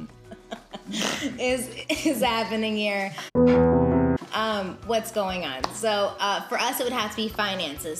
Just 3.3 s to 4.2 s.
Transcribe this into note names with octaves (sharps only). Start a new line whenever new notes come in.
E2 B3
E2
C3
C3